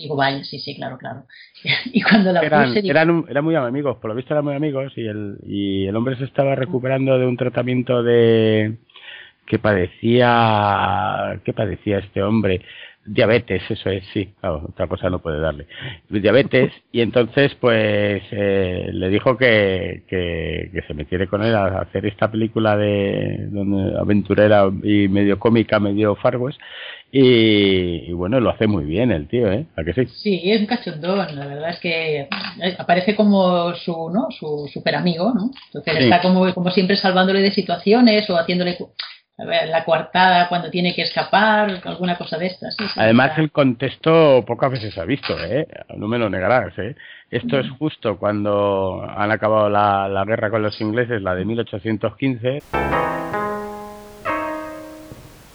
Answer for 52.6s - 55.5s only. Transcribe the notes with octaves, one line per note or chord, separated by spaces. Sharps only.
C#2 E3 A4 G5 A5
E3 C4 B4 C#5 D#5 A#5
G#3
D#4 C5 C#5 D#5 E5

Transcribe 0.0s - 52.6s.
digo, vaya, sí, sí, claro, claro. Y cuando la eran, puse, digo, eran, eran muy amigos, por lo visto eran muy amigos y el, y el hombre se estaba recuperando de un tratamiento de que padecía, ¿qué padecía este hombre? Diabetes, eso es, sí, claro, otra cosa no puede darle. Diabetes, y entonces pues eh, le dijo que, que, que se metiera con él a hacer esta película de donde, aventurera y medio cómica, medio fargos, y, y bueno, lo hace muy bien el tío, ¿eh? ¿A que sí? Sí, es un cachondón, la verdad es que eh, aparece como su, ¿no? Su super amigo, ¿no? Entonces Sí. está como, como siempre salvándole de situaciones o haciéndole la coartada cuando tiene que escapar, alguna cosa de estas. sí, sí, Además, está- el contexto pocas veces se ha visto, ¿eh? No me lo negarás, ¿eh? Esto es justo cuando han acabado la, la guerra con los ingleses, la de 1815,